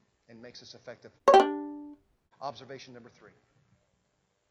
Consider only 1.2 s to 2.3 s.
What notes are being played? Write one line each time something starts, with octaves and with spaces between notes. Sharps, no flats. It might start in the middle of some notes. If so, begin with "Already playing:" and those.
C#5
G4
D4